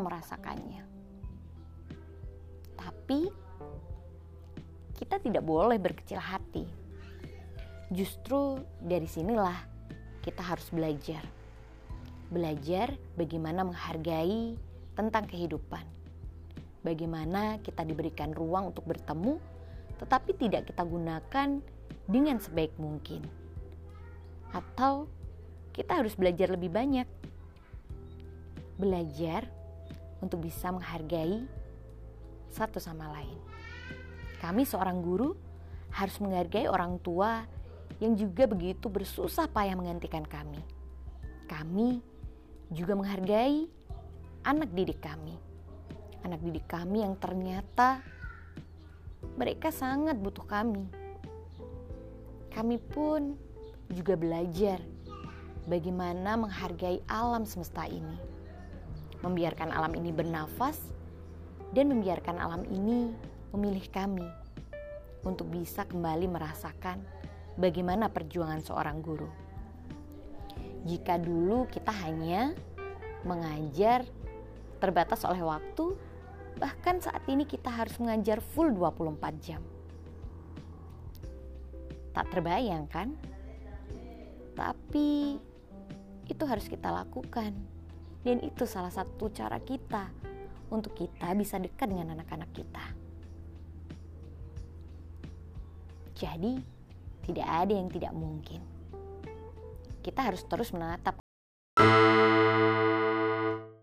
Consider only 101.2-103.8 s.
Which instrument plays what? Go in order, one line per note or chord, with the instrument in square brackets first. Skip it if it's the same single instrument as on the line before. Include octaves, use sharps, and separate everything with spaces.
[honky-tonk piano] A2 E6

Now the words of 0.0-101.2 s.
merasakannya. Tapi kita tidak boleh berkecil hati. Justru dari sinilah kita harus belajar belajar bagaimana menghargai tentang kehidupan. Bagaimana kita diberikan ruang untuk bertemu, tetapi tidak kita gunakan dengan sebaik mungkin. Atau kita harus belajar lebih banyak. Belajar untuk bisa menghargai satu sama lain. Kami seorang guru harus menghargai orang tua yang juga begitu bersusah payah menggantikan kami. Kami juga menghargai anak didik kami. Anak didik kami yang ternyata mereka sangat butuh kami. Kami pun juga belajar bagaimana menghargai alam semesta ini. Membiarkan alam ini bernafas dan membiarkan alam ini memilih kami untuk bisa kembali merasakan bagaimana perjuangan seorang guru. Jika dulu kita hanya mengajar terbatas oleh waktu, bahkan saat ini kita harus mengajar full 24 jam. Tak terbayang kan? Tapi itu harus kita lakukan. Dan itu salah satu cara kita untuk kita bisa dekat dengan anak-anak kita. Jadi, tidak ada yang tidak mungkin. Kita harus terus menatap